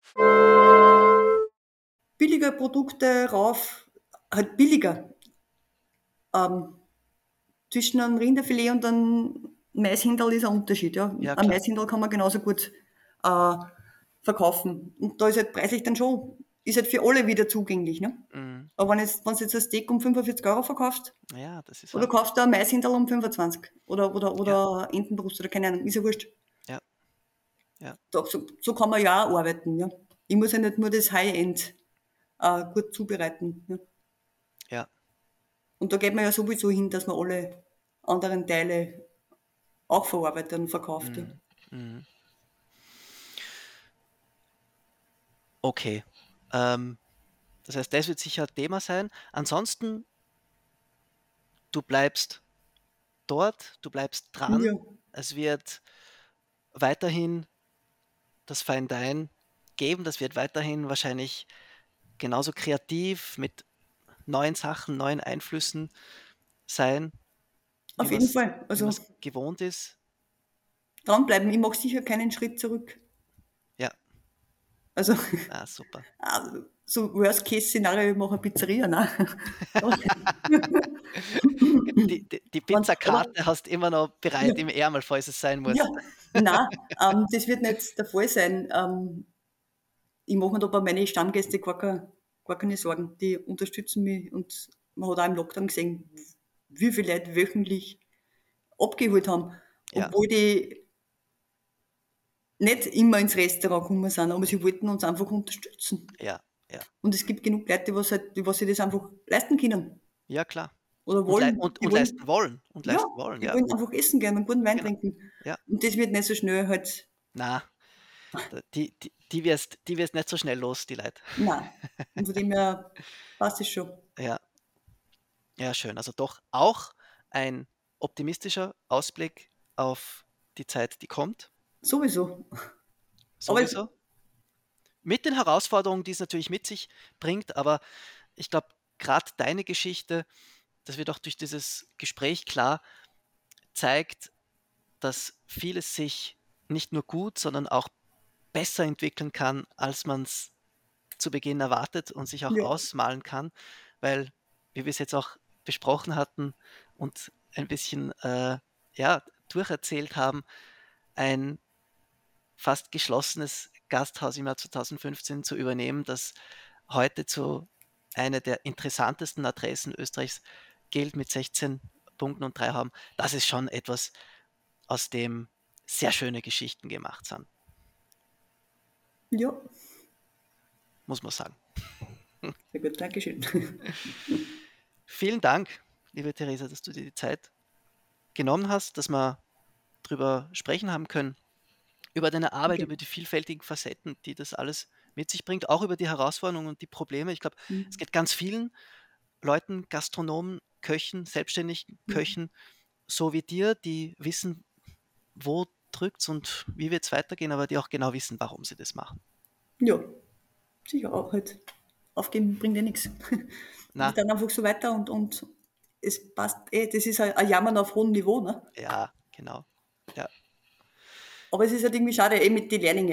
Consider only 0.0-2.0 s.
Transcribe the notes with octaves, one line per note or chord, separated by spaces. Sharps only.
D2 G#3 A4 C5